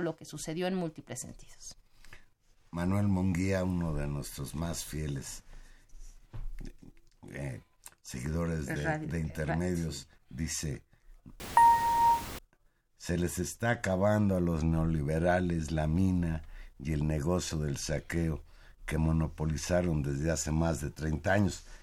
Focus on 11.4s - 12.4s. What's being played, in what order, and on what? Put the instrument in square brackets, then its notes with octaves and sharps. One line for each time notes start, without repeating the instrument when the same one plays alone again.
[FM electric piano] A#5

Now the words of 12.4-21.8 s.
se les está acabando a los neoliberales la mina y el negocio del saqueo que monopolizaron desde hace más de 30 años.